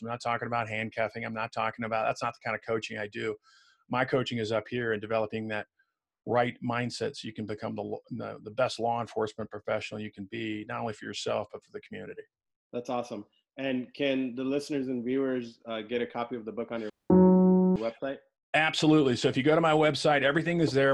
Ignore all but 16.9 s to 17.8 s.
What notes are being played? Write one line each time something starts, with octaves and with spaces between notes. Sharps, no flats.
F#3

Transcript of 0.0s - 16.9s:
I'm not talking about handcuffing. I'm not talking about that's not the kind of coaching I do. My coaching is up here in developing that right mindset so you can become the, the, the best law enforcement professional you can be, not only for yourself but for the community. That's awesome. And can the listeners and viewers uh, get a copy of the book on your